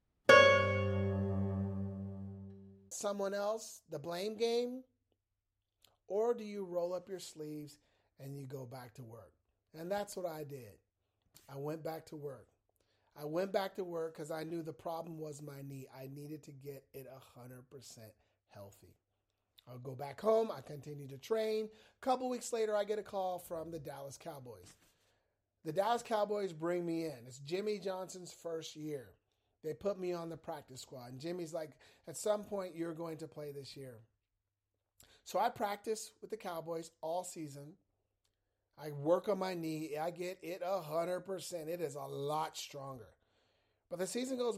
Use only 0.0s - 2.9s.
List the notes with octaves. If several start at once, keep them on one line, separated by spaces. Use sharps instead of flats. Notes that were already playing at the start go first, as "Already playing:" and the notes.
G2 C5 C#5 C#6